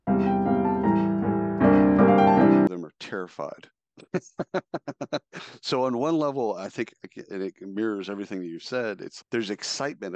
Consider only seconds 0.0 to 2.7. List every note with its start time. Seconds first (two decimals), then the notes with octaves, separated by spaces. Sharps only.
0.07 E2 C3 G3 F5
0.26 G5
0.45 E2 C3 G3 F5
0.65 A5
0.84 A2 E3 G3 A#5
1.22 A2 E3 G3
1.60 D2 C3 G3 A#3 D4
1.99 D2 C3 G3 A#3 D4 D6
2.08 F5
2.18 G5
2.27 A5
2.37 C3 E3 G3 D4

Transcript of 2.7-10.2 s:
them are terrified so on one level, I think and it mirrors everything that you said. It's there's excitement